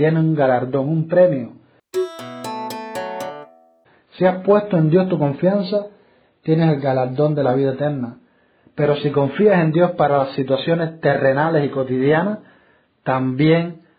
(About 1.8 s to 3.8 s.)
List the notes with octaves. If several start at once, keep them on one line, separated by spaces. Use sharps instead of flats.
E4 F#4
B2
A3
A3
F#3
D3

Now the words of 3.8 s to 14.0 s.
Si has puesto en Dios tu confianza, tienes el galardón de la vida eterna. Pero si confías en Dios para las situaciones terrenales y cotidianas, también